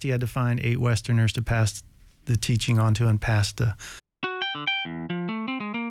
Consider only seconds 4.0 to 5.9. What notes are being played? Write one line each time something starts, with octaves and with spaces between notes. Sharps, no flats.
F#4
G5
D3
G5
E2
F3
A3
C4
G#3
A#3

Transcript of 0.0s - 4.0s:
He had to find eight Westerners to pass the teaching on to and pass the